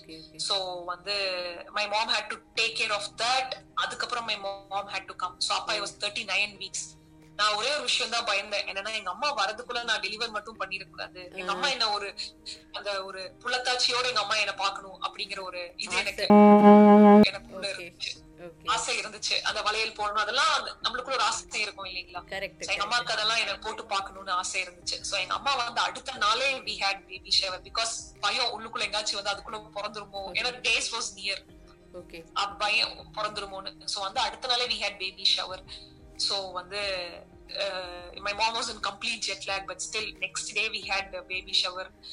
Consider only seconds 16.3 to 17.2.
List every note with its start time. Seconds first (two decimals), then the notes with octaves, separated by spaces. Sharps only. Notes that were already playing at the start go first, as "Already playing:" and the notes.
Already playing: G#3
16.63 G#3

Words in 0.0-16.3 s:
சோ வந்து my mom had to take care of that அதுக்கப்புறம் my mom had to come so அப்ப I was thirty nine weeks நான் ஒரே ஒரு விஷயம் தான் பயந்தேன். என்னன்னா எங்க அம்மா வரதுக்குள்ள நான் டெலிவர் மட்டும் பண்ணிடக்கூடாது. எங்க அம்மா என்ன ஒரு அந்த ஒரு புள்ளத்தாச்சியோட எங்க அம்மா என்ன பாக்கணும் அப்படிங்கிற ஒரு இது எனக்கு.